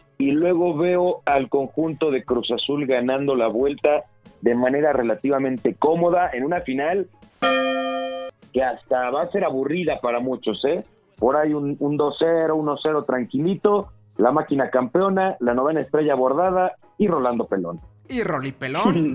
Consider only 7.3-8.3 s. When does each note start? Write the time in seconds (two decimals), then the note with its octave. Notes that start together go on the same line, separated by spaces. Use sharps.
7.42 C4 C5 F5 G7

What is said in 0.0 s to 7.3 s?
Y luego veo al conjunto de Cruz Azul ganando la vuelta de manera relativamente cómoda en una final